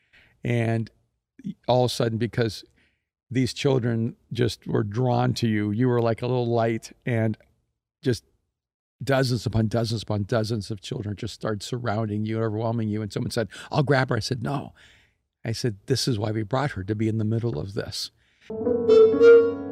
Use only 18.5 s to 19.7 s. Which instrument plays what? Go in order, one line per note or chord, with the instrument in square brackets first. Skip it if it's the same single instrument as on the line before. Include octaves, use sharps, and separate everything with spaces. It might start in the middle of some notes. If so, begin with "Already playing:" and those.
Already playing: [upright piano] G#3 A3
A#3
B3
[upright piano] B3 [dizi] A4
[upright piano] C#4
[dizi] A#4